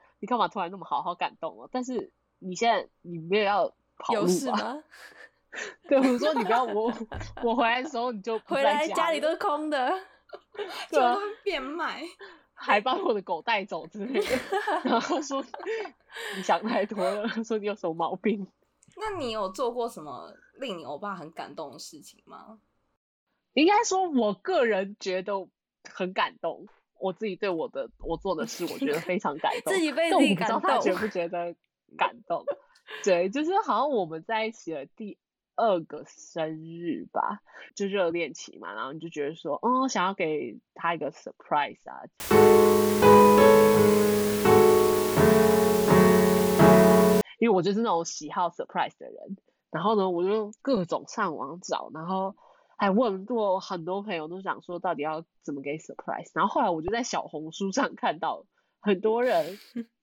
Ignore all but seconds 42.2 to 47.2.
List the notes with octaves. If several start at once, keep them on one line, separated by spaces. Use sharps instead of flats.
G#2 G#3 F#4 A4
G#2 G#3 G#4 B4
A4 C#5
G#2 G#3
G#2 G#3 F#4 A4
F#2 C#3 F#3 A3
F#2 C#3 F#3 A3
F#2 C#3 F#3 A3 E4 G#4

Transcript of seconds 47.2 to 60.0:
因为我就是那种喜好 surprise 的人。然后呢，我就各种上网找，然后 还问过很多朋友，都想说到底要怎么给 surprise。然后后来我就在小红书上看到很多人。